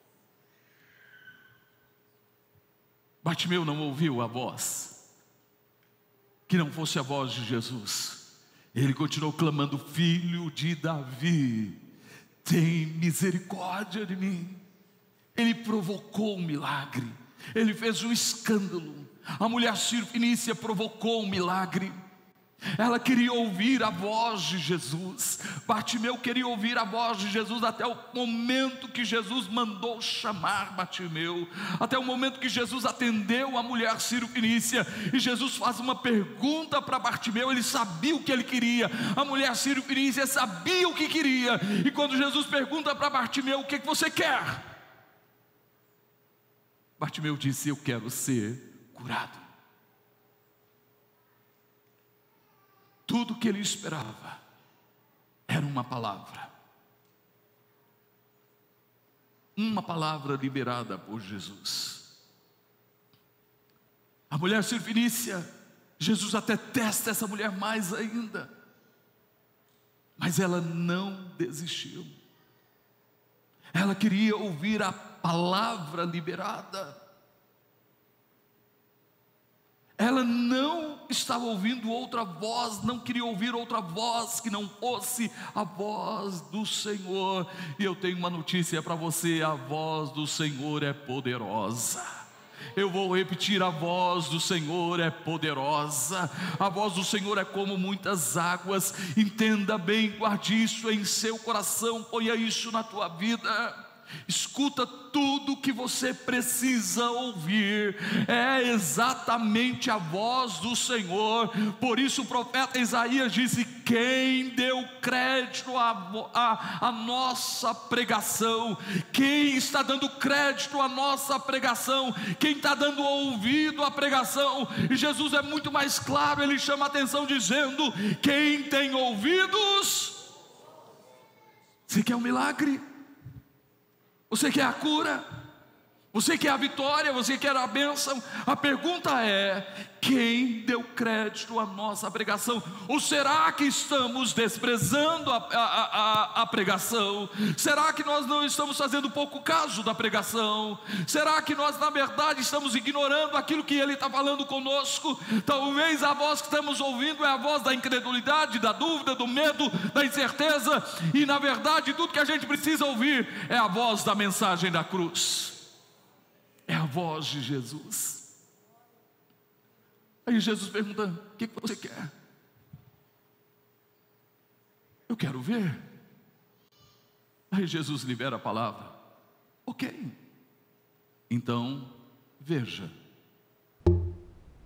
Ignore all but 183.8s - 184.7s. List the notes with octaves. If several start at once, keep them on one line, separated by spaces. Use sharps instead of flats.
F2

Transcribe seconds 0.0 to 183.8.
Bartimeu não ouviu a voz, que não fosse a voz de Jesus. Ele continuou clamando: Filho de Davi, tem misericórdia de mim. Ele provocou um milagre, ele fez um escândalo. A mulher Fenícia provocou um milagre. Ela queria ouvir a voz de Jesus. Bartimeu queria ouvir a voz de Jesus até o momento que Jesus mandou chamar Bartimeu, até o momento que Jesus atendeu a mulher Ciro Fenícia e Jesus faz uma pergunta para Bartimeu. Ele sabia o que ele queria, a mulher Ciro Fenícia sabia o que queria, e quando Jesus pergunta para Bartimeu: O que, que você quer? Bartimeu disse: Eu quero ser curado. Tudo que ele esperava era uma palavra. Uma palavra liberada por Jesus. A mulher sirfinícia, Jesus até testa essa mulher mais ainda. Mas ela não desistiu. Ela queria ouvir a palavra liberada. Ela não estava ouvindo outra voz, não queria ouvir outra voz que não fosse a voz do Senhor. E eu tenho uma notícia para você: a voz do Senhor é poderosa. Eu vou repetir: a voz do Senhor é poderosa, a voz do Senhor é como muitas águas. Entenda bem, guarde isso em seu coração, ponha isso na tua vida. Escuta tudo que você precisa ouvir, é exatamente a voz do Senhor. Por isso o profeta Isaías disse: Quem deu crédito à nossa pregação? Quem está dando crédito à nossa pregação? Quem está dando ouvido à pregação? E Jesus é muito mais claro, ele chama a atenção dizendo: Quem tem ouvidos? Você quer um milagre? Você quer a cura? Você quer a vitória? Você quer a bênção? A pergunta é: quem deu crédito à nossa pregação? Ou será que estamos desprezando a, a, a, a, pregação? Será que nós não estamos fazendo pouco caso da pregação? Será que nós, na verdade, estamos ignorando aquilo que Ele está falando conosco? Talvez a voz que estamos ouvindo é a voz da incredulidade, da dúvida, do medo, da incerteza, e na verdade, tudo que a gente precisa ouvir é a voz da mensagem da cruz, voz de Jesus. Aí Jesus pergunta: O que você quer? Eu quero ver. Aí Jesus libera a palavra: Ok. Então, veja.